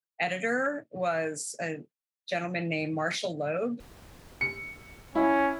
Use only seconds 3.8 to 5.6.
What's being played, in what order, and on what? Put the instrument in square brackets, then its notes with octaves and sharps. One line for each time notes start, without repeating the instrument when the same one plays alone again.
[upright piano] C#7
[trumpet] C#4 [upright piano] E4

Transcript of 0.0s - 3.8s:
editor was a gentleman named Marshall Loeb.